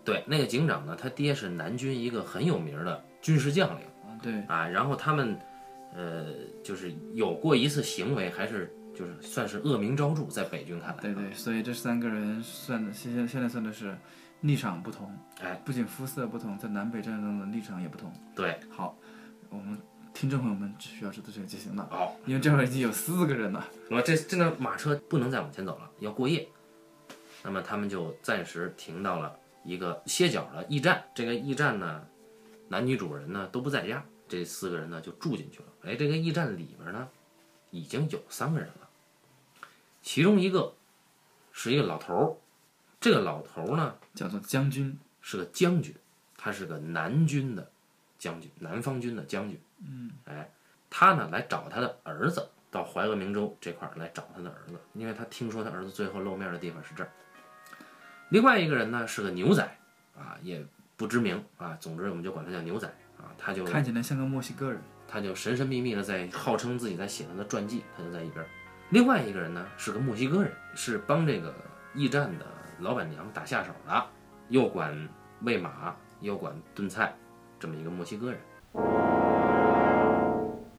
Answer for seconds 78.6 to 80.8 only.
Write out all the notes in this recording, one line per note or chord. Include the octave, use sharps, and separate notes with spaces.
B1 F2 A2 D3 G#3 A#3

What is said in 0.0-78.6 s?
对那个警长呢，他爹是南军一个很有名的军事将领。啊，对，啊，然后他们呃就是有过一次行为，还是就是算是恶名昭著，在北军看来，对对，所以这三个人算的，现在现在算的是立场不同，哎，不仅肤色不同，在南北战争的立场也不同。对，好，我们听众朋友们只需要知道这个就行了，好，因为这会儿已经有四个人了。那么这这辆马车不能再往前走了，要过夜。那么他们就暂时停到了一个歇脚的驿站。这个驿站呢，男女主人呢都不在家，这四个人呢就住进去了。哎，这个驿站里边呢，已经有三个人了，其中一个是一个老头儿，这个老头儿呢叫做将军，是个将军，他是个南军的将军，南方军的将军。嗯，哎，他呢来找他的儿子，到怀俄明州这块儿来找他的儿子，因为他听说他儿子最后露面的地方是这儿。另外一个人呢是个牛仔，啊，也不知名啊，总之我们就管他叫牛仔啊，他就看起来像个墨西哥人。他就神神秘秘的在号称自己在写他的传记，他就在一边儿。另外一个人呢是个墨西哥人，是帮这个驿站的老板娘打下手的，又管喂马又管炖菜，这么一个墨西哥人。